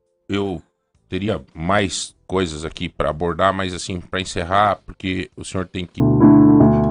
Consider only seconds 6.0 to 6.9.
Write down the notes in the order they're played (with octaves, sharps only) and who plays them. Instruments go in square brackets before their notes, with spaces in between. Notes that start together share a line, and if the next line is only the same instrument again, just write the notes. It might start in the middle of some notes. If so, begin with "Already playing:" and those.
Already playing: [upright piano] D2 D3 A3 E4 [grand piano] B2
[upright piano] D3 A3 E4
D2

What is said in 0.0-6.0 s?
eu teria mais coisas aqui para abordar, mas assim, para encerrar, porque o senhor tem que